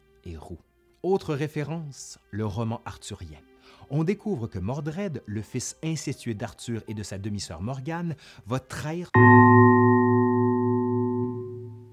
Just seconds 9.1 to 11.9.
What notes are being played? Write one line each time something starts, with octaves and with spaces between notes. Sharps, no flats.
A2 B3 F#4 A5 C6 A#6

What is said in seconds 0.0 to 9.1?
est roux. Autre référence, le roman arthurien. On découvre que Mordred, le fils incestueux d'Arthur et de sa demi-sœur Morgane, va trahir